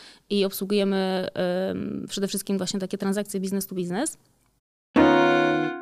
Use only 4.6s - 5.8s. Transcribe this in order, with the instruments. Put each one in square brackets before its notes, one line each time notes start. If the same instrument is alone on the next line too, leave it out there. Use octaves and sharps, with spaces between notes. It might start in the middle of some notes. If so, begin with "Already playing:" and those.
[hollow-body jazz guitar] D#3 B3 [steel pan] C#4 D#4 [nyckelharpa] F4 F#5 [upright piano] C#5 A#5